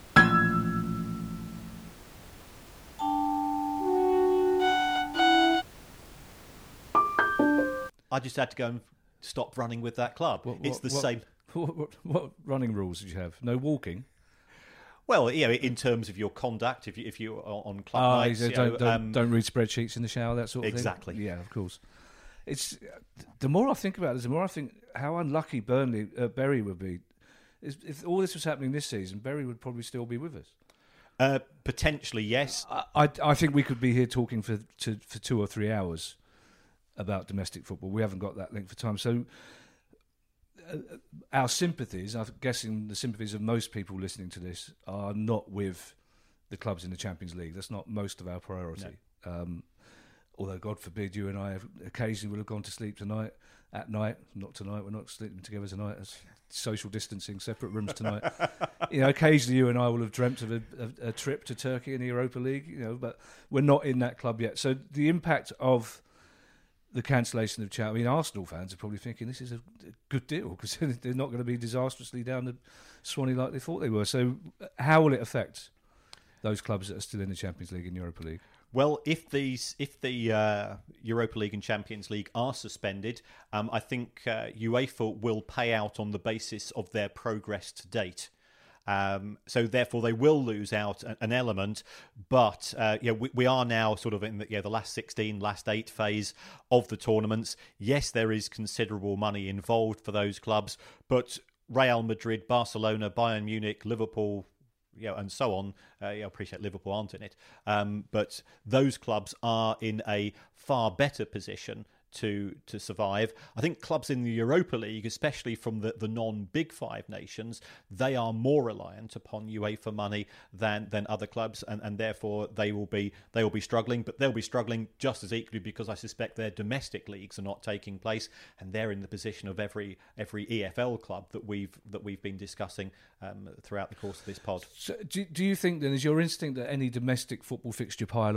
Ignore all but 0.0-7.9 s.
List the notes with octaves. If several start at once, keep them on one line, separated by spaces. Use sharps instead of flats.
A1 A#2 F3 E6 G#6
D4 G5 A5
F#4
F#5
E4 F#5
D6
G6
D4
C5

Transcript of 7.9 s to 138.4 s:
i just had to go and stop running with that club What- it's the what- same What, what, what running rules did you have? No walking. well know in terms of your conduct if you if you are on club Ah, nights you don't know, don't, um, don't read spreadsheets in the shower, that sort of Exactly. thing. Yeah, of course. It's the more I think about this, the more I think how unlucky Burnley uh, Bury would be. Is, if all this was happening this season, Bury would probably still be with us. uh, potentially yes I, I, I think we could be here talking for to, for two or three hours about domestic football. We haven't got that length of time, so our sympathies, I'm guessing the sympathies of most people listening to this, are not with the clubs in the Champions League. That's not most of our priority. Um, although, God forbid, you and I have occasionally will have gone to sleep tonight at night. Not tonight. We're not sleeping together tonight. It's social distancing, separate rooms tonight. you know, occasionally you and I will have dreamt of a, a, a trip to Turkey in the Europa League. You know, but we're not in that club yet. So the impact of the cancellation of Chelsea. I mean, Arsenal fans are probably thinking this is a good deal because they're not going to be disastrously down the Swanee like they thought they were. So, how will it affect those clubs that are still in the Champions League and Europa League? Well, if these, if the uh, Europa League and Champions League are suspended, um, I think uh, UEFA will pay out on the basis of their progress to date. Um, so therefore, they will lose out an element. But uh, yeah, we, we are now sort of in the, yeah, the last sixteen, last eight phase of the tournaments. Yes, there is considerable money involved for those clubs, but Real Madrid, Barcelona, Bayern Munich, Liverpool, know, and so on. Uh, yeah, I appreciate Liverpool aren't in it, um, but those clubs are in a far better position to to survive. I think clubs in the Europa League, especially from the, the non Big Five nations, they are more reliant upon UEFA money than than other clubs, and, and therefore they will be they will be struggling. But they'll be struggling just as equally because I suspect their domestic leagues are not taking place, and they're in the position of every every EFL club that we've that we've been discussing um, throughout the course of this pod. So, do, do you think then is your instinct that any domestic football fixture pile